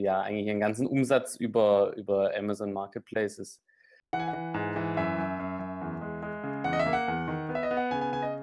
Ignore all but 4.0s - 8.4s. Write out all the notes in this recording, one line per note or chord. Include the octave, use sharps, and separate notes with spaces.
E3 F#5
G#5
F#5
E3
G#2
E3
F#2 E5
F#2
F#2
F#2
E2
G#3
G#3
C#3
E2 F#5
D#5
E5
A#3
F#5
E2
D#3
B3
E5
D#5
B3
F#5
C#3 G#5
G#5
C#3 G#5
D#5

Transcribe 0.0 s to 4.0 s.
ja eigentlich einen ganzen Umsatz über, über Amazon Marketplaces.